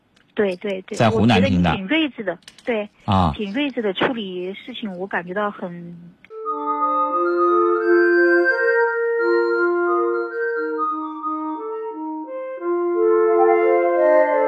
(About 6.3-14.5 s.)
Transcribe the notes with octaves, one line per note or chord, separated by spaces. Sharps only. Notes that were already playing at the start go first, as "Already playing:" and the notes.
Already playing: A4
D4 D#6
D6
D#6
C5 D#6
F4 D#6
F6
D#6
A4
F6
F4 G6
C5
A#4
A#4
F4 F6
F4
A#4 D#6
F6
A#4
G6
G6
D#4 F6
D#6
D#4
D6
D#4 D#6
D6
A4
A#5
D#4
C5
F4
A4
F4 F5
G5
F5
C5
D4 D#5
A4 D5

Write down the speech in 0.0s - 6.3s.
对对对，在湖南听的。挺睿智的，对啊，挺睿智的处理事情，我感觉到很。